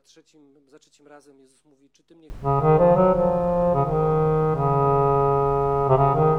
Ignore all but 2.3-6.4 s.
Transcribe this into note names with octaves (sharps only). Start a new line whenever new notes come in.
C#3
D#3
F3
F#3
F3
C#3
D#3
C#3
C3
C#3
D#3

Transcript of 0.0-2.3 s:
trzecim, za trzecim razem Jezus mówi, czy ty mnie